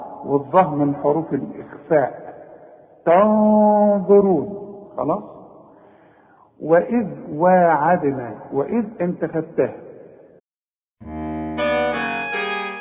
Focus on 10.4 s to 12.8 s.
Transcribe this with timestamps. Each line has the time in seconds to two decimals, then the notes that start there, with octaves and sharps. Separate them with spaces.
11.05 D#2
11.58 B3 D5
11.92 C#3 F#3 A#3 G#5
12.33 G3 A#3 G#4